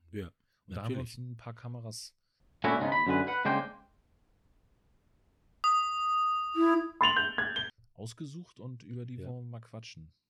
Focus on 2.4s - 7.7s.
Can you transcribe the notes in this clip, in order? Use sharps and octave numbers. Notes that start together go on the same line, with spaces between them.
A#2 A3 C#4 D4 E4 F#4
G#2 C#3 G#3 A#3 B3 D#4
D#2 B5
F#2 D3 G#3 B4
B4 F#5
C#3 G#3 A#3 D4 C5 G5
D#6
E4
C6 A6 F7 F#7
G6
G#6
G7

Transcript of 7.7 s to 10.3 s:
ausgesucht und über die ja. wollen wir mal quatschen.